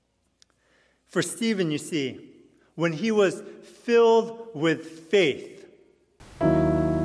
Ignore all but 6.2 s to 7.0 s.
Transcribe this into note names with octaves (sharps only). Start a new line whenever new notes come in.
D#2 D#3 F#3 E4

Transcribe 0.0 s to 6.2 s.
For Stephen, you see, when he was filled with faith,